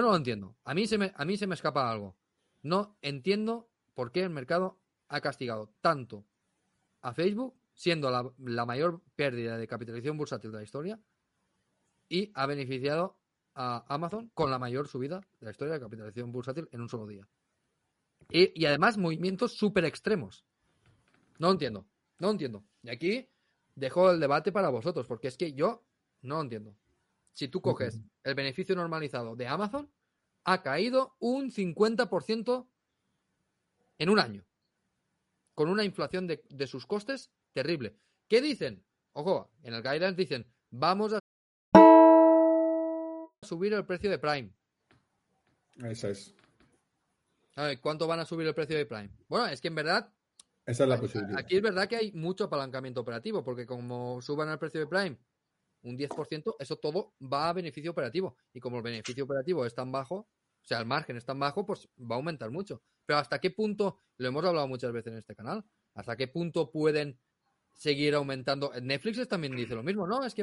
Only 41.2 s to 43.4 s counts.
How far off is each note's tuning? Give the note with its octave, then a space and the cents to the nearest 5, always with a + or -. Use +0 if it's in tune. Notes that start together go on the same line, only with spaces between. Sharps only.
E4 -30 A4 +0